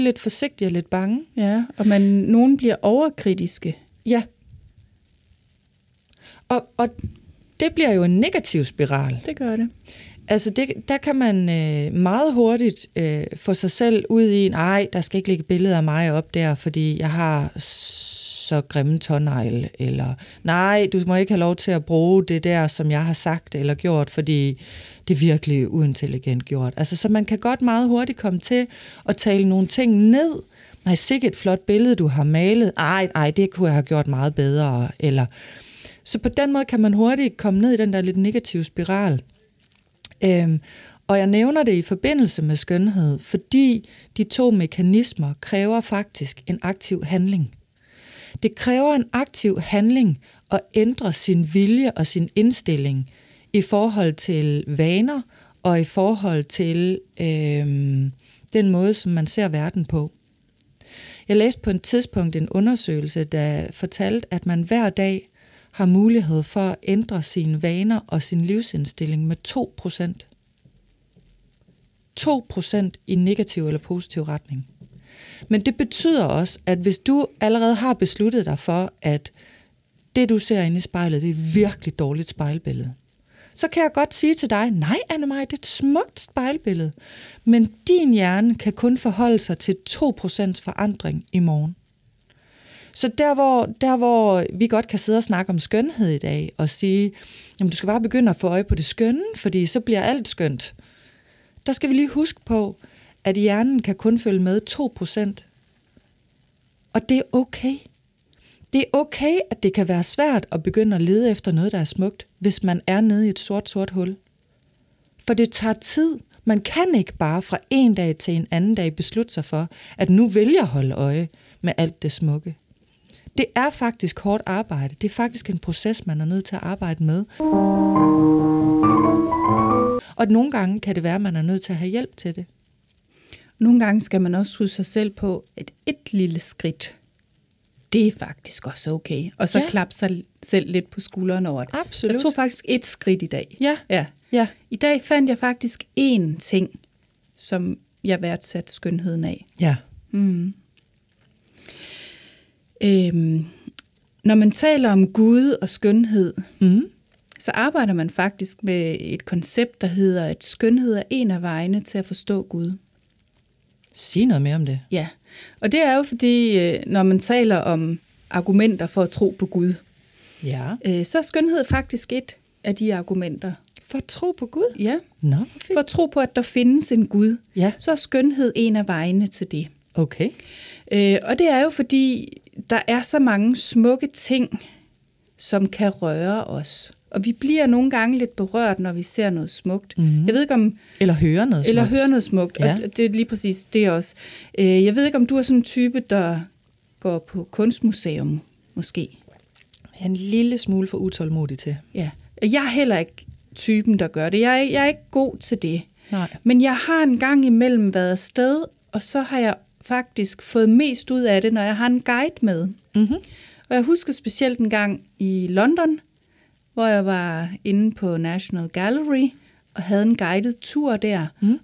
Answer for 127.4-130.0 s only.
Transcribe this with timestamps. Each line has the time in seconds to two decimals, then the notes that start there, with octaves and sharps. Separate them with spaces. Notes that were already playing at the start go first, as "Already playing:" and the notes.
Already playing: D#4
127.52 G3
127.74 D#4
127.95 D#3 C6
128.18 D#3
128.39 D#3
128.61 D#3
128.82 A2 D6
128.90 C#6
128.97 C6
129.03 E4 C#6
129.27 E4 B5
129.44 A2 C6
129.57 C#6
129.70 B3 D6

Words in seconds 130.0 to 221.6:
Og nogle gange kan det være, at man er nødt til at have hjælp til det. Nogle gange skal man også huske sig selv på, at et lille skridt, det er faktisk også okay. Og så ja. klappe sig selv lidt på skulderen over det. Absolut. Jeg tog faktisk et skridt i dag. Ja. ja. ja. I dag fandt jeg faktisk én ting, som jeg værdsatte skønheden af. Ja. Mm. Øhm, når man taler om Gud og skønhed, mm. så arbejder man faktisk med et koncept, der hedder, at skønhed er en af vejene til at forstå Gud. Sig noget mere om det. Ja, og det er jo fordi, øh, når man taler om argumenter for at tro på Gud, ja. Øh, så er skønhed faktisk et af de argumenter. For at tro på Gud? Ja. Nå. For at tro på, at der findes en Gud, ja. så er skønhed en af vejene til det. Okay. Øh, og det er jo fordi, der er så mange smukke ting, som kan røre os. Og vi bliver nogle gange lidt berørt, når vi ser noget smukt. Mm-hmm. Jeg ved ikke om... Eller hører noget eller smukt. Eller hører noget smukt, ja. og det er lige præcis det også. Øh, jeg ved ikke, om du er sådan en type, der går på kunstmuseum, måske? Jeg er en lille smule for utålmodig til. Ja. Jeg er heller ikke typen, der gør det. Jeg er, jeg er ikke god til det. Nej. Men jeg har en gang imellem været afsted, og så har jeg faktisk fået mest ud af det, når jeg har en guide med. Mm-hmm. Og jeg husker specielt en gang i London, hvor jeg var inde på National Gallery og havde en guided tur der, mm.